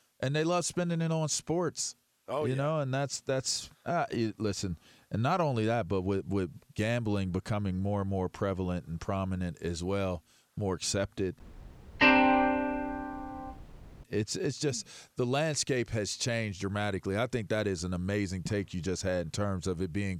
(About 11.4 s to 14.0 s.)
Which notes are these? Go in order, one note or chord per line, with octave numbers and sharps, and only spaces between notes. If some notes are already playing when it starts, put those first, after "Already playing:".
C4 D4 G4 C5 A#5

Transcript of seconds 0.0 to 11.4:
and they love spending it on sports. Oh, you yeah. know, and that's that's uh, you- listen, and not only that, but with with gambling becoming more and more prevalent and prominent as well, more accepted.